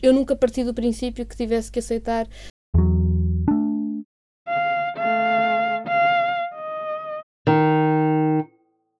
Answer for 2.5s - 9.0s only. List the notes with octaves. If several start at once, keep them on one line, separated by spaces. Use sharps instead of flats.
E2 F#3
A3 D4
F5
A3 F5
F5
D#5
D#3